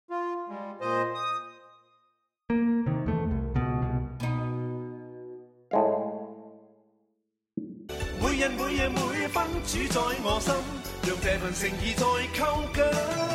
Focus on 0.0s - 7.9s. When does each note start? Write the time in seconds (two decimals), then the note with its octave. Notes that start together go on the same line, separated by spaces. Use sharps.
0.10 F4
0.49 G3 G#3
0.81 A#2 C5 D#5
1.15 D#6
2.50 A#3
2.86 C3 D#3
3.06 E2 A3
3.31 C2
3.54 C#2 B2
3.82 C2 B2
4.20 B2 D#4
5.71 A2 G#3 F5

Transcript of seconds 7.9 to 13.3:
每日每夜每分主宰我心，让这份诚意再靠近。